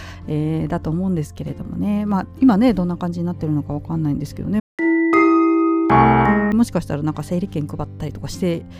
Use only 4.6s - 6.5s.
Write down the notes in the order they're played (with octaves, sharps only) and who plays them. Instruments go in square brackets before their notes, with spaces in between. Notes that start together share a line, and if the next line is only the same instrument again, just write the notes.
[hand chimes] E4 B6
[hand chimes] E4 G4 C7 [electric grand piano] D#6
[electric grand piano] C2 A3 C#6 [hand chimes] G#5
[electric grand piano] G#3 [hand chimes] A#6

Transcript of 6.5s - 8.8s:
もしかしたらなんか整理券配ったりとかして